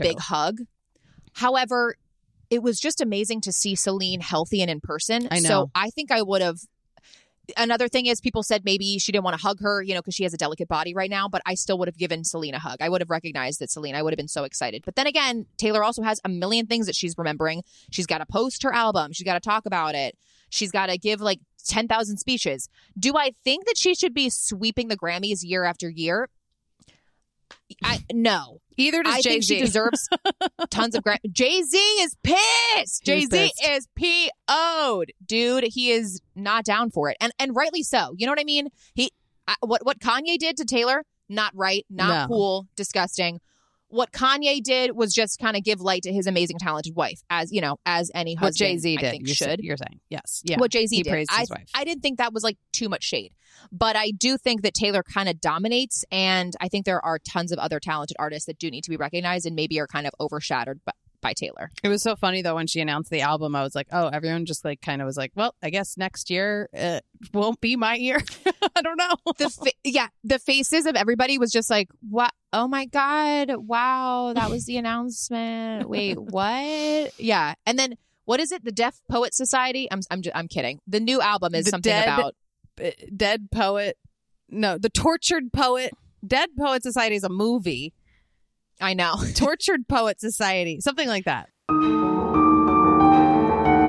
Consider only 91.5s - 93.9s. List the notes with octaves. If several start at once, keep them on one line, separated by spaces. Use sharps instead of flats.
D#3 D#6
A3
F#3
D#2
D#3 D6
A3
F#3 D6
D#2
D#3 G5
D#2
A3
D#2
D#3 F#5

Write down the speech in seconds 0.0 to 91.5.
big hug. However, it was just amazing to see Celine healthy and in person. I know. So I think I would have. Another thing is, people said maybe she didn't want to hug her, you know, because she has a delicate body right now. But I still would have given Celine a hug. I would have recognized that Celine. I would have been so excited. But then again, Taylor also has a million things that she's remembering. She's got to post her album. She's got to talk about it. She's got to give like ten thousand speeches. Do I think that she should be sweeping the Grammys year after year? I no. Either does Jay Z. deserves tons of Gram- Jay Z is pissed. Jay Z is PO'd, dude. He is not down for it, and and rightly so. You know what I mean? He I, what what Kanye did to Taylor, not right, not No. cool, disgusting. What Kanye did was just kind of give light to his amazing, talented wife, as you know, as any husband what Jay Z did. think you should You're saying yes. Yeah. what Jay Z did. praised I, wife. I didn't think that was like too much shade, but I do think that Taylor kind of dominates, and I think there are tons of other talented artists that do need to be recognized and maybe are kind of overshadowed by, by Taylor. It was so funny though when she announced the album. I was like, oh, everyone just like kind of was like, well, I guess next year it won't be my year. I don't know. The fa- yeah, the faces of everybody was just like, what? Oh my god! Wow, that was the announcement. Wait, what? Yeah, and then what is it? The Deaf Poet Society. I'm I'm I'm kidding. The new album is The something Dead- about Uh, Dead poet. No, the tortured poet. Dead Poet Society is a movie. I know Tortured Poet Society, something like that.